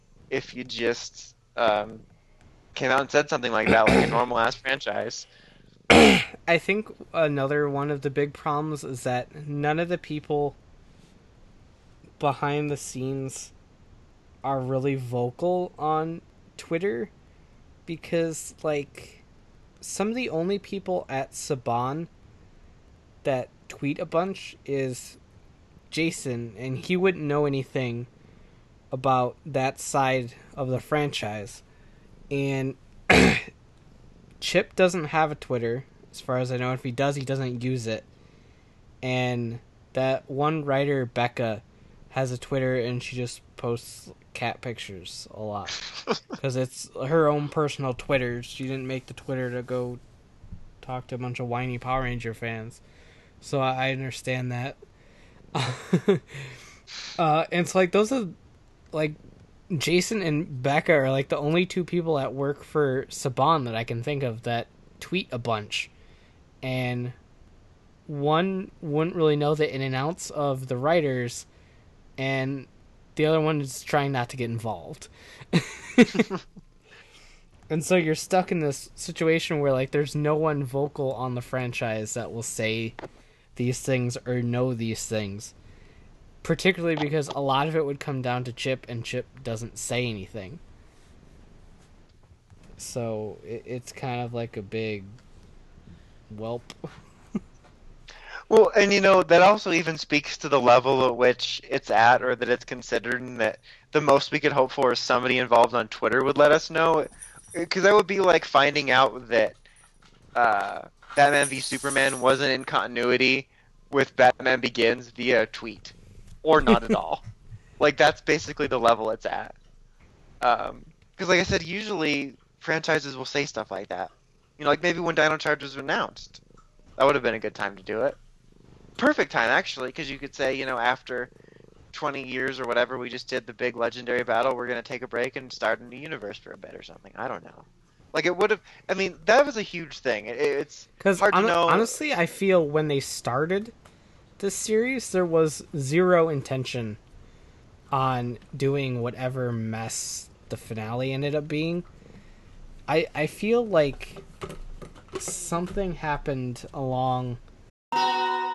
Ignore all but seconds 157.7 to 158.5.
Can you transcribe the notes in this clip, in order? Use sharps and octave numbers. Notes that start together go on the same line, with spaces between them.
B3 F#4 A#5